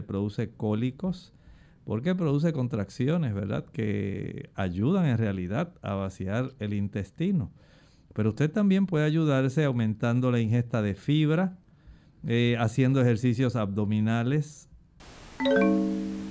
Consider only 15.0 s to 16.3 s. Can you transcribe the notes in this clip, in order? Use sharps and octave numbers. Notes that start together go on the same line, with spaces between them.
C4
C#5
A4
G3
D#4